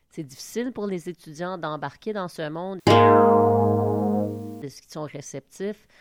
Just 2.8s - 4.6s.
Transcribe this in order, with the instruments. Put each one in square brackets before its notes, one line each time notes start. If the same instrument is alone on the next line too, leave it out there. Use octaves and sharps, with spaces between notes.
[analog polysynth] G#2 [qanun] G#3 A#3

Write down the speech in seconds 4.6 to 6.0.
Est-ce qu'ils sont réceptifs?